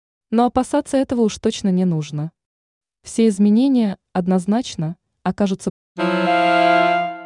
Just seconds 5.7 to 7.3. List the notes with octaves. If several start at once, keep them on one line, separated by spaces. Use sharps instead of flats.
F3 F#3 E4
F5